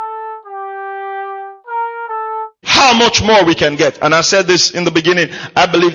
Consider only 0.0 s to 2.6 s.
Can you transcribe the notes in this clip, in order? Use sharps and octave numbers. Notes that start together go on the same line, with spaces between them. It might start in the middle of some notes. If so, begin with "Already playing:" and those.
Already playing: A4
G4
A#4
A4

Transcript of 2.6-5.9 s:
how much more we can get. And I said this in the beginning. I believe